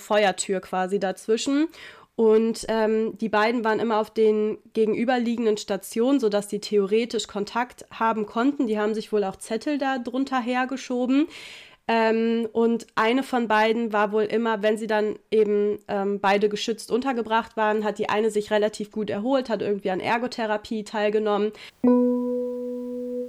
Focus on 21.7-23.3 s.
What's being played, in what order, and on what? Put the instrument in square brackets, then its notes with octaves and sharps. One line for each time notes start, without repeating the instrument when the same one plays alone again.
[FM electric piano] B3 B4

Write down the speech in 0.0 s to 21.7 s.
Feuertür quasi dazwischen. Und ähm, die beiden waren immer auf den gegenüberliegenden Stationen, sodass die theoretisch Kontakt haben konnten. Die haben sich wohl auch Zettel da drunter hergeschoben. Ähm, und eine von beiden war wohl immer, wenn sie dann eben ähm, beide geschützt untergebracht waren, hat die eine sich relativ gut erholt, hat irgendwie an Ergotherapie teilgenommen,